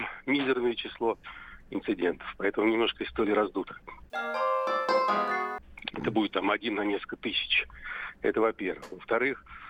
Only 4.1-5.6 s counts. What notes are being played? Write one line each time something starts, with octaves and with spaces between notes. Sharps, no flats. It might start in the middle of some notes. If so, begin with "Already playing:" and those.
A#3 D#5 G5 F6
C5 A5 C6 D6
D5 E6
C5
E3 F3 G#3 B3 G4 F5 D#6
F#4 F#6 A6 C7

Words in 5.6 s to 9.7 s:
Это будет там один на несколько тысяч. Это во-первых. Во-вторых,